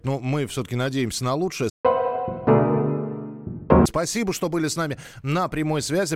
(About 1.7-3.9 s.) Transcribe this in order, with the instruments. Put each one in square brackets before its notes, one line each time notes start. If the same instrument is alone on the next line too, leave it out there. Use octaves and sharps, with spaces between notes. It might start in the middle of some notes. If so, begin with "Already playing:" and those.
[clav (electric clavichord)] B4 C5 E5 F#5
B2 D3 A3 G#4 A#4
D#2 C#3 F#3 G#3 A#4 C5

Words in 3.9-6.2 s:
Спасибо, что были с нами на прямой связи.